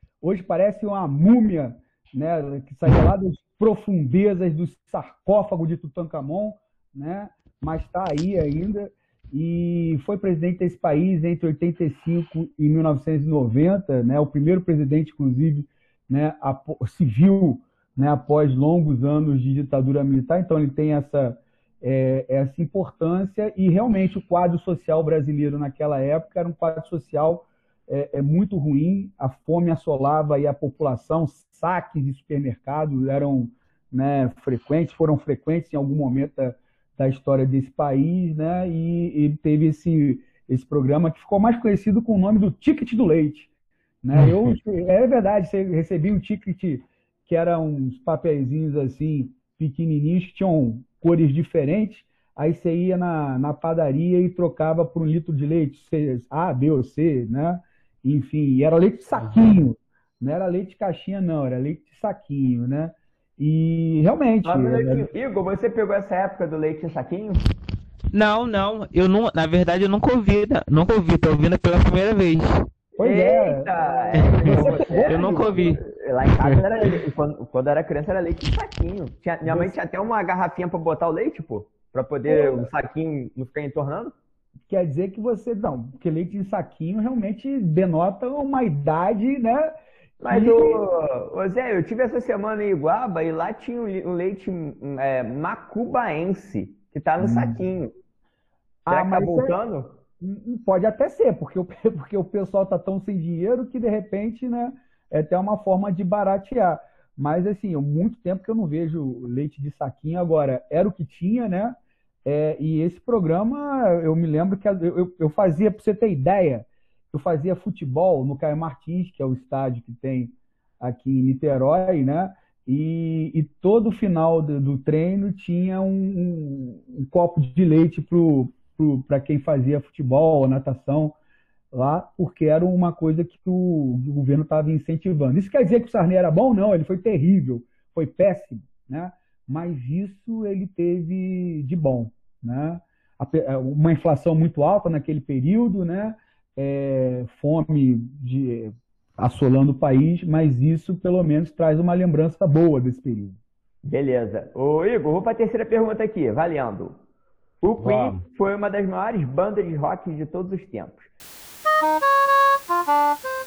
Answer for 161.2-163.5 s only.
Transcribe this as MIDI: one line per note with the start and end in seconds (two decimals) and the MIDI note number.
161.66 161.80 75
161.82 161.97 63
162.02 162.25 73
162.27 162.55 73
162.69 162.81 65
162.87 163.12 62
163.24 163.42 72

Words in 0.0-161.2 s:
hoje parece uma múmia, né? Que saiu lá das profundezas do sarcófago de Tutankhamon, né? Mas está aí ainda e foi presidente desse país entre 85 e 1990, né, o primeiro presidente, inclusive, né, civil, né, após longos anos de ditadura militar. Então ele tem essa, é, essa importância e realmente o quadro social brasileiro naquela época era um quadro social é, é muito ruim, a fome assolava a população, saques de supermercados eram né, frequentes, foram frequentes em algum momento da, da história desse país, né? E ele teve esse, esse programa que ficou mais conhecido com o nome do Ticket do Leite. Né? Eu, é verdade, você recebia um ticket que eram uns papeizinhos assim, pequenininhos, que tinham cores diferentes, aí você ia na, na padaria e trocava por um litro de leite, A, B ou C, né? Enfim, era leite de saquinho, não era leite de caixinha não, era leite de saquinho, né? E realmente. Ah, é... Igor, você pegou essa época do leite em saquinho? Não, não. Eu não, na verdade eu nunca ouvi, né? nunca ouvi, tô ouvindo pela primeira vez. Pois é. Eita, é. eu nunca ouvi. Lá em casa era, quando, quando era criança era leite em saquinho. Tinha, minha mãe tinha até uma garrafinha pra botar o leite, pô. Pra poder o saquinho não ficar entornando. Quer dizer que você. Não, porque leite em saquinho realmente denota uma idade, né? Mas, ô, ô, Zé, eu tive essa semana em Iguaba e lá tinha um leite é, macubaense, que tá no hum. saquinho. Será ah, que tá é voltando? É, pode até ser, porque o, porque o pessoal tá tão sem dinheiro que de repente, né, é até uma forma de baratear. Mas assim, muito tempo que eu não vejo leite de saquinho. Agora, era o que tinha, né? É, e esse programa, eu me lembro que eu, eu, fazia, para você ter ideia, eu fazia futebol no Caio Martins, que é o estádio que tem aqui em Niterói, né? E, e todo final do, do treino tinha um, um, um, copo de leite para quem fazia futebol, natação lá, porque era uma coisa que o, o governo estava incentivando. Isso quer dizer que o Sarney era bom? Não, ele foi terrível, foi péssimo, né? Mas isso ele teve de bom, né? Uma inflação muito alta naquele período, né? é, fome de, assolando o país, mas isso pelo menos traz uma lembrança boa desse período. Beleza. Ô Igor, vou para a terceira pergunta aqui, valendo. O Queen Vamos. foi uma das maiores bandas de rock de todos os tempos,